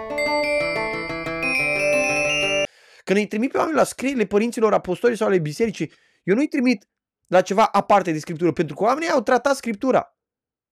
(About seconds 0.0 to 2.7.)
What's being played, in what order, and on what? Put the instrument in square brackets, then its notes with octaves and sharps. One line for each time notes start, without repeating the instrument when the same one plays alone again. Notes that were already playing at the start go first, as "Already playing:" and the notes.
Already playing: [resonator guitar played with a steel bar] A3
D4
[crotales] C7
[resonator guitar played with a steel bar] D4
[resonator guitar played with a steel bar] D4 [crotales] D7
[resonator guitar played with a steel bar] E3
A3
E3
E3
E3
[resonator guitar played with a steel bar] C4 [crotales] D#7
[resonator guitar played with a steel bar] D3 [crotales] D7
[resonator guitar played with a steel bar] G3 [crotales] E7
[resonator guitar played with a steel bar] C4 [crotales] E7
[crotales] D#7
[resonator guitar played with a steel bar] D3
[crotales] E7
[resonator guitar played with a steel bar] D3 [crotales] F7
[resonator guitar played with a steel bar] G3 [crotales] E7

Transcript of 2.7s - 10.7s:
Când îi trimit pe oameni la scrierile părinților apostoli sau ale bisericii, eu nu-i trimit la ceva aparte de scriptură, pentru că oamenii au tratat scriptura.